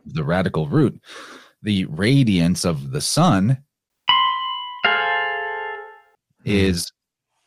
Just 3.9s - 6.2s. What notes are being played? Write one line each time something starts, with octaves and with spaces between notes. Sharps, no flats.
B5 C6
G#4 A4 C5 F5